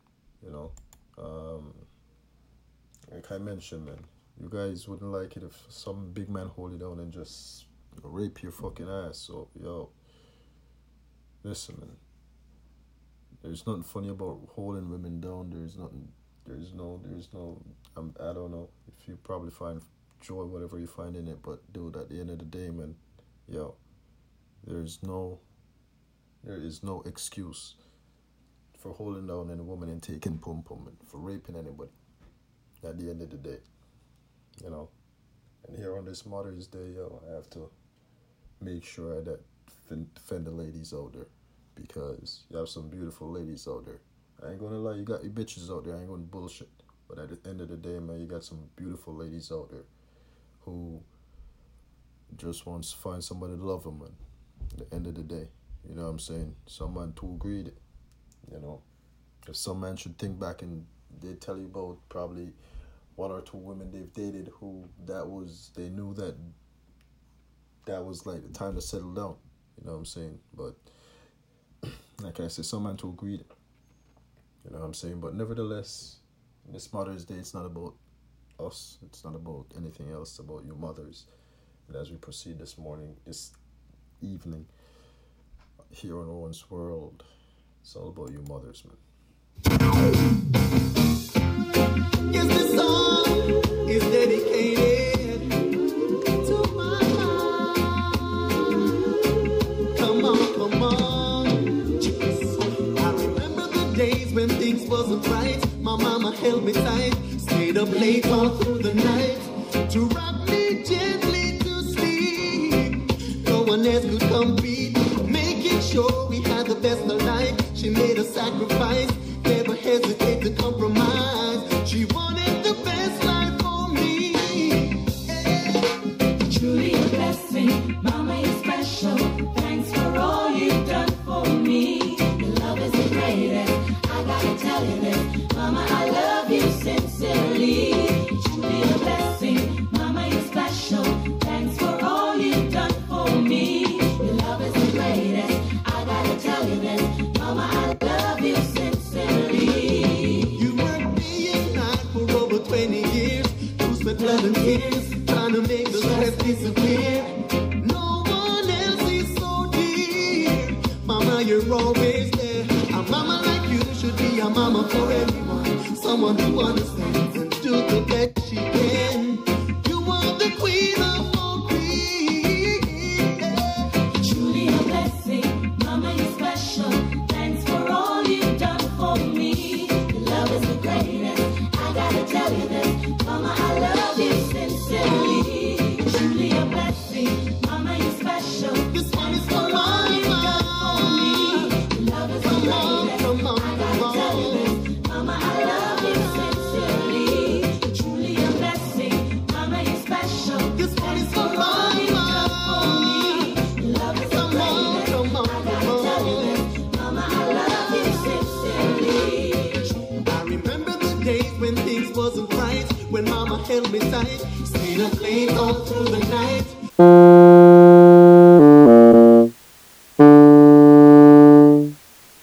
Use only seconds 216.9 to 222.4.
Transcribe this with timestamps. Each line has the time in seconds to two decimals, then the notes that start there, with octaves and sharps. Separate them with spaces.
216.99 F3
218.59 D3
218.86 A#2
219.13 A#2
220.20 D3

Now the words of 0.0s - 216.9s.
You know, um, like I mentioned, man, you guys wouldn't like it if some big man hold you down and just rape your fucking ass. So, yo, listen, man. There's nothing funny about holding women down. There's nothing. There's no. There's no. Um, I don't know if you probably find joy, whatever you find in it. But dude, at the end of the day, man, yo, there's no. There is no excuse for holding down any woman and taking pum pum and for raping anybody. At the end of the day, you know. And here on this Mother's Day, yo, I have to make sure that defend the ladies out there because you have some beautiful ladies out there. I ain't gonna lie, you got your bitches out there. I ain't gonna bullshit. But at the end of the day, man, you got some beautiful ladies out there who just wants to find somebody to love them, man. At the end of the day, you know what I'm saying? Some man too greedy, you know. If some man should think back and they tell you about probably one or two women they've dated who that was they knew that that was like the time to settle down. You know what I'm saying? But like I said, some men to agree. You know what I'm saying? But nevertheless, this Mother's Day, it's not about us. It's not about anything else. It's about your mothers. And as we proceed this morning, this evening, here on Owen's World, it's all about your mothers, man. Yes, sacrifice, never hesitate to compromise. She wanted the best life for me. Truly a blessing, Mama, you're special. Thanks for all you've done for me. Your love is the greatest. I gotta tell you this, Mama, I love you sincerely. Truly a blessing, disappear. No one else is so dear. Mama, you're always there. A mama like you should be a mama for everyone. Someone who understands and do the best she can. You are the queen of all queens. Truly a blessing, Mama, you're special. Thanks for all you've done for me. Your love is the greatest. I gotta tell you this, Mama, I love you held me tight, stayed up late all through the night,